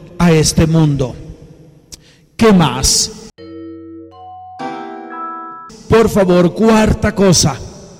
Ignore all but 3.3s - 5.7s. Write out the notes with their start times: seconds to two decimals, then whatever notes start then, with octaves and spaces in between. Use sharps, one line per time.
3.38 F#2 E4 A#4 C#5
4.11 F#5 C6
4.59 C3 E3 A#3 B3 G4 G5
5.10 B5 E6 G#6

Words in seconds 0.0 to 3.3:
a este mundo. ¿Qué más?